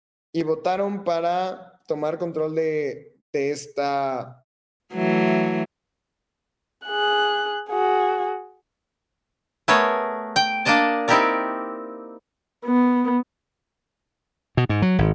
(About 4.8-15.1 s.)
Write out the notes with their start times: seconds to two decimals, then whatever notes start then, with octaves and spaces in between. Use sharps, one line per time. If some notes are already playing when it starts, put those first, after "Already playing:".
4.94 E3 F#3 A3
6.86 G#4 F#6
7.69 F#4 G#4
9.68 A3 B3 G#4 A#4 C#5
10.36 G5
10.65 A#3 D4 D5 D#5 A5
11.08 C4 D#4 E4 G4 A#4 D5
12.65 B3
14.57 B2
14.69 G#2
14.82 F#3
14.98 G#1